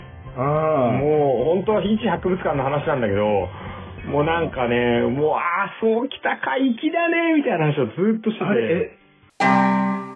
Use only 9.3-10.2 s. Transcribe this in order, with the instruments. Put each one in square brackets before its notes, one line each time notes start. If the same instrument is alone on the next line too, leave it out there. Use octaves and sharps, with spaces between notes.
[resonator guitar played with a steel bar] C3 G3 G5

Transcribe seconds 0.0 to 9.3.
ああ。もう、本当は一博物館の話なんだけど、もうなんかね、もう、ああ、そうきたか、粋だね、みたいな話をずっとしてて。